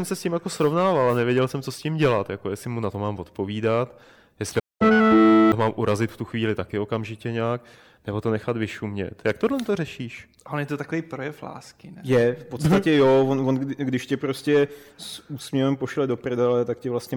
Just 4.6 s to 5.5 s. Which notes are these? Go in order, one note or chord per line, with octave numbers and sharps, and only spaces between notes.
A3 E5
F#5
E5
E4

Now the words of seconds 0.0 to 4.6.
se s tím jako srovnával a nevěděl jsem, co s tím dělat, jako jestli mu na to mám odpovídat, jestli